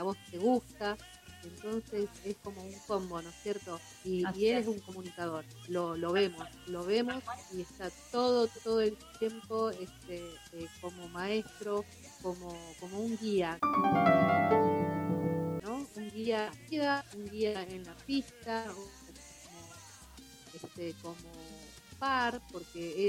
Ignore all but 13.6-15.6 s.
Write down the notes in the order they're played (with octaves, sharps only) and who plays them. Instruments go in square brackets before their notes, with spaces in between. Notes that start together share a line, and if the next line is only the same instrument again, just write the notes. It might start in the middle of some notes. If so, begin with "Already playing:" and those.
[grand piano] D4 [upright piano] D6
[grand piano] G3 [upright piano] C#6
[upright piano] G5
[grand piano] E3 [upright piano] F5
[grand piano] E3 [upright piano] E5
[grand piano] G2
[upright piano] F5
[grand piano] D4
[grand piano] D4 [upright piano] A4
[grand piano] E3
E3
D4
E3
E3